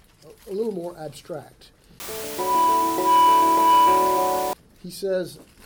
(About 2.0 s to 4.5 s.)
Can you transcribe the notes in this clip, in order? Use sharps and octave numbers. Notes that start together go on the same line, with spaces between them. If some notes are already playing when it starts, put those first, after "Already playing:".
Already playing: D6
A3
D4
F#3 B5
B3 E4
A3
E4
F#3 B5
D4
A3
E4
A3 B5
D4
F#3
D4
F#3
D4